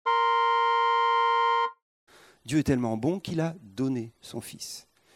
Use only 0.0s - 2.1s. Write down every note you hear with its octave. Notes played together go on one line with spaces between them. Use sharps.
A#4 C6